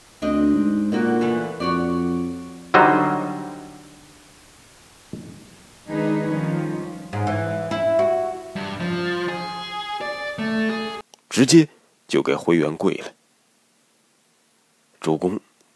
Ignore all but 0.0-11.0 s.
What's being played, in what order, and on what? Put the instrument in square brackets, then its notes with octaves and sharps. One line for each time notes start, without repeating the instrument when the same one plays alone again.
[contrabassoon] D2 [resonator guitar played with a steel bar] C4 D4 D#5
[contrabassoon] G#2
[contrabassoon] A#2 [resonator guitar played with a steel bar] D3 A#3 F#4
[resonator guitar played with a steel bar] E3 A3 B3
[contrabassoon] F2 [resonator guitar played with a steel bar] F#4 C#5 D5
[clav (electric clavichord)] D3 F#3 G3 D#4 C5
[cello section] D#3 G#3 D4 D#4 G#4 B4
D#3 F3 G3 C#4
[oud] G#2
E3
E4
F#4
[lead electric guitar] G2
F3
G#4
D5
A3
G#4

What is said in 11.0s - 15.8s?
直接就给灰原跪了。主公，